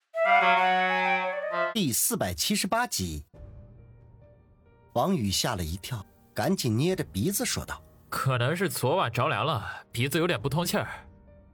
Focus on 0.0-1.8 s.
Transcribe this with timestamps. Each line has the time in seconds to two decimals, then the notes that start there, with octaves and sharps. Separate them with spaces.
0.15 E5
0.25 G3 F5
0.36 F#5
0.41 F#3 F5
0.57 F#3 F#5
0.89 G#5
1.05 G5
1.23 C#5
1.33 D5
1.43 D#5
1.52 F3 E5